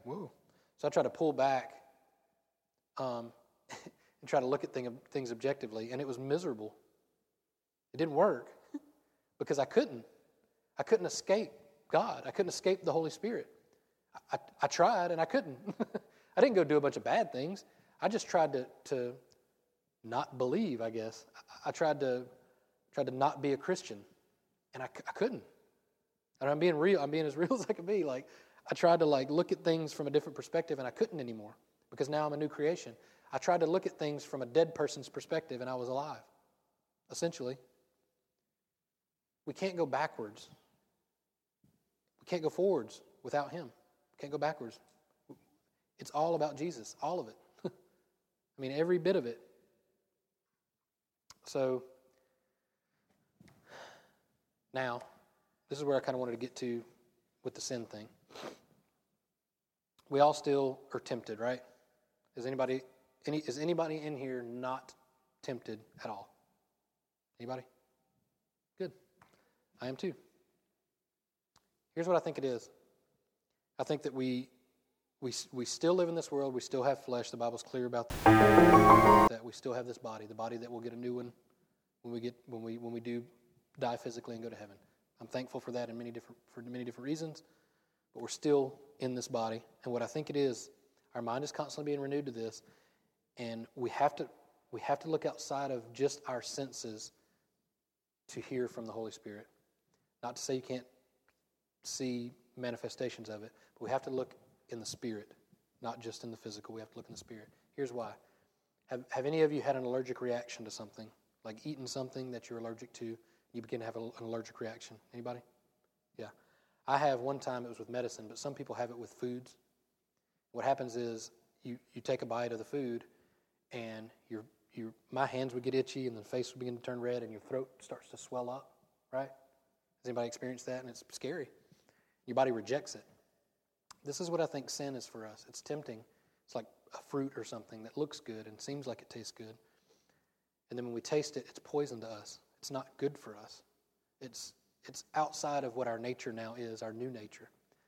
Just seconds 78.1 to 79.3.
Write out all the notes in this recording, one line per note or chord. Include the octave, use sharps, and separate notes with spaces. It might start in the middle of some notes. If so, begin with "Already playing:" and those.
A2
G#3
F3
A2 C#6
A2 C6
G#3 A#5